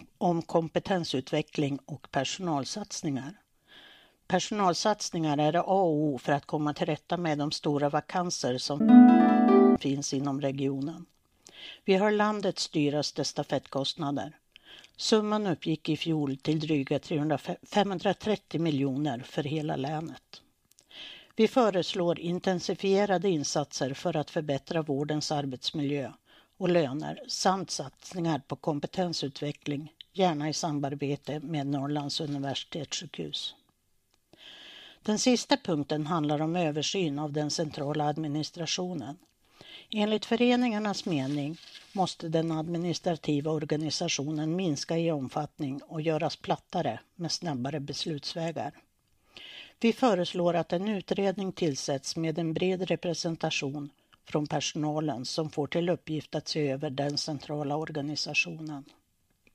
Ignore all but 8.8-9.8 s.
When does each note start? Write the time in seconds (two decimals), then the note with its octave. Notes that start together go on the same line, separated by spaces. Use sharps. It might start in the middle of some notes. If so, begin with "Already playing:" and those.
Already playing: A3 D4
8.88 B3
9.08 E4
9.20 D4
9.28 E4
9.48 G4